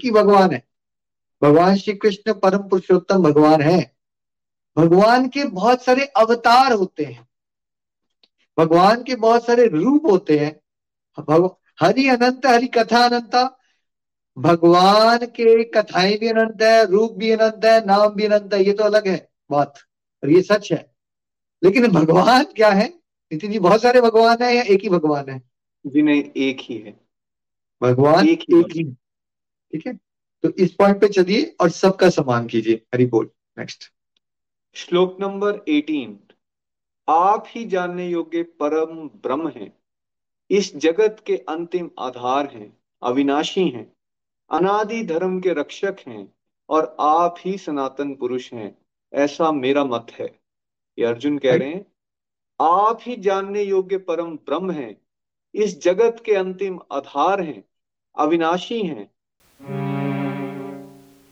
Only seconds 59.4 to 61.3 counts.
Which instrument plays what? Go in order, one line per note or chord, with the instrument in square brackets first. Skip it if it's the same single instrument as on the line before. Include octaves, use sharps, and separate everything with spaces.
[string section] C#3 G3